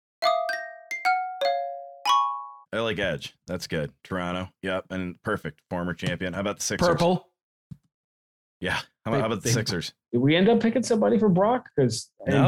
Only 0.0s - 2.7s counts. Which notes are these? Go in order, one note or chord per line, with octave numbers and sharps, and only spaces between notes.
E5 F5 D6 D#6
G6 A#6
C7
F#5 F6
C#5 F5
G#5 B5 C#6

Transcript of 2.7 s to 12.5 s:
I like Edge. That's good. Toronto. Yep. And perfect. Former champion. How about the Sixers? Purple. Yeah. How They- about, how about the they- Sixers? Did we end up picking somebody for Brock? Because No.